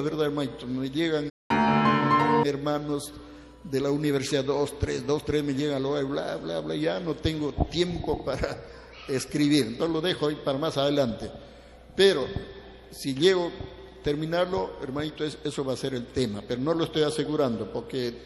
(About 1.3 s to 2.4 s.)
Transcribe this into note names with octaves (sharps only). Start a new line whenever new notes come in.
D2 A#5
D3
D3 C6
D3
C6
A#3 A#5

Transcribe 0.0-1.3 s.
verdad, maestro, me llegan